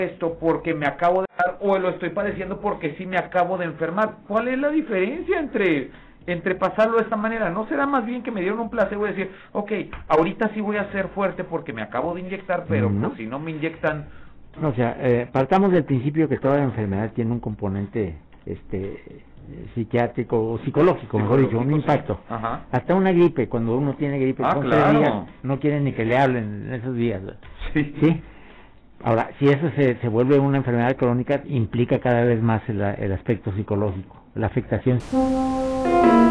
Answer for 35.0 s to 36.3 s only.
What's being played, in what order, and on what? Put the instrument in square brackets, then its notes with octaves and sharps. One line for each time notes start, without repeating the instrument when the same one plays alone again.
[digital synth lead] C4
[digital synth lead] B3 [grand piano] F4
[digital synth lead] A#3 [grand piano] E4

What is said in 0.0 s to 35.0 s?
esto porque me acabo de dar o lo estoy padeciendo porque sí me acabo de enfermar. ¿Cuál es la diferencia entre entre pasarlo de esta manera? ¿No será más bien que me dieron un placebo y decir, ok, ahorita sí voy a ser fuerte porque me acabo de inyectar, pero pues, si no me inyectan... o sea, eh, partamos del principio que toda enfermedad tiene un componente este psiquiátrico o psicológico, mejor dicho, un impacto. Hasta una gripe, cuando uno tiene gripe, ah, no quieren ni que le hablen en esos días. Sí. ¿Sí? Ahora, si eso se, se vuelve una enfermedad crónica, implica cada vez más el, aspecto psicológico, la afectación